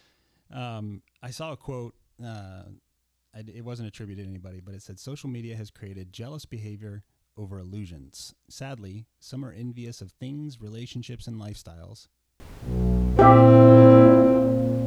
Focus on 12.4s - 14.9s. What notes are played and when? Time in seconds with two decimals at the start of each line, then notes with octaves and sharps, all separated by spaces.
12.62 B1
13.19 A#2 C4 E4 G4 E5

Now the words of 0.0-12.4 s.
Um, I saw a quote. Uh, it wasn't attributed to anybody, but it said social media has created jealous behavior over illusions. Sadly, some are envious of things, relationships, and lifestyles